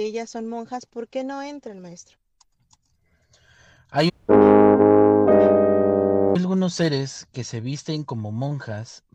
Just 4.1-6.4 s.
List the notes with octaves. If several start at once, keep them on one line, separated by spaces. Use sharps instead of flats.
G#2 G#3 C4 G4 A#4
G#2
G2 G#3 D#4 G#4 D#5